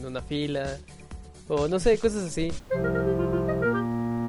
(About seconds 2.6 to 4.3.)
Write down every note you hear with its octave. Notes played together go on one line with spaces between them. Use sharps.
C2 C3 F3 C5
A#4
A#4
G4
F4
F4
D#5
A#2 A#3 A#4
G4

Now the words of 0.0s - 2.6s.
en una fila. O no sé, cosas así.